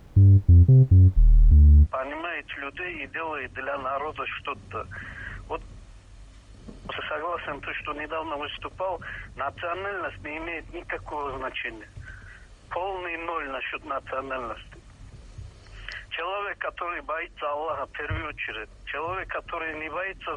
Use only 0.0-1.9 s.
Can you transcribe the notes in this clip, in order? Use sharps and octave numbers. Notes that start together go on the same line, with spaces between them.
G2
F2
C3
F#2
D#1
D2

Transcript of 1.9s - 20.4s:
понимает людей и делает для народа что-то. Вот согласен, то, что недавно выступал, национальность не имеет никакого значения. Полный ноль насчет национальности. Человек, который боится Аллаха в первую очередь, человек, который не боится